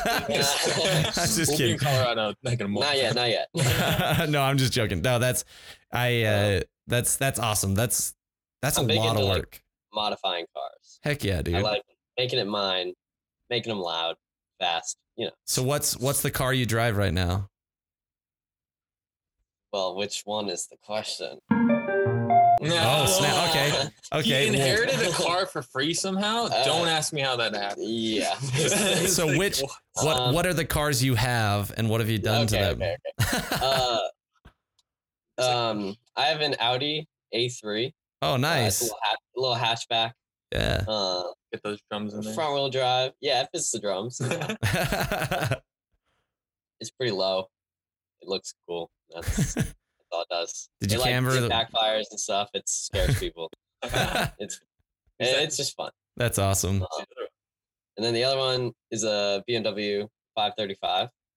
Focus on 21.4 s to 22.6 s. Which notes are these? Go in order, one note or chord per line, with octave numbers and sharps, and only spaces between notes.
A#3
D5
G4
A#2
F5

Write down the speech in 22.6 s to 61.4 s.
No. Oh, snap. Okay. Okay. he well- inherited a car for free somehow. Uh, Don't ask me how that happened. Yeah. So which- what Um, what are the cars you have and what have you done okay, to them? okay, okay. Uh, um, I have an Audi A3. oh, Uh, nice. a little, ha- little hatchback. yeah. Uh, Get those drums in there. front wheel drive. Yeah, it fits the drums. it's pretty low. It looks cool. That's, that's all it does. Did you it, like, camber it the- backfires and stuff. It scares people. it's it's just fun. That's awesome. Uh, and then the other one is a BMW 535,